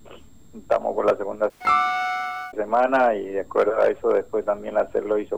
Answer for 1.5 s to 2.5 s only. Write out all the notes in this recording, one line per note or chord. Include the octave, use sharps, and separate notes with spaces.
F#5 D6 E6 C7